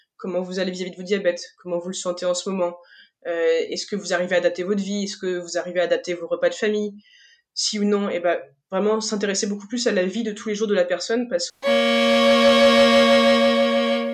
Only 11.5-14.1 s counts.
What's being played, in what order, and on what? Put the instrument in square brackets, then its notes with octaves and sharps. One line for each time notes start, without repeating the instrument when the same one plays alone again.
[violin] A#3 C#5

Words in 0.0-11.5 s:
comment vous allez vis-à-vis de vos diabètes, comment vous le sentez en ce moment, euh, est-ce que vous arrivez à adapter votre vie, est-ce que vous arrivez à adapter vos repas de famille, si ou non, et eh ben vraiment s'intéresser beaucoup plus à la vie de tous les jours de la personne parce